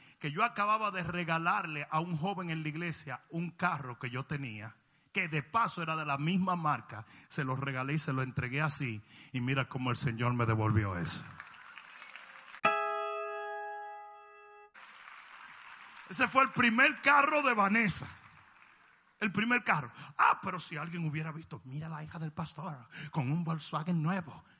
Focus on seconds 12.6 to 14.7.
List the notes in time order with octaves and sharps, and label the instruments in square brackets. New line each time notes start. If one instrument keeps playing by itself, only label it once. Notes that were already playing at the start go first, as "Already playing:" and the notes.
[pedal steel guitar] G#4 E5